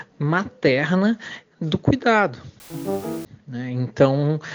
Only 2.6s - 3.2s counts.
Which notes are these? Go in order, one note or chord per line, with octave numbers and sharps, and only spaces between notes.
C#3 E3
G2 G3
E3 A#3 E4 G#4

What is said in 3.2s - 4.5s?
Né? Então,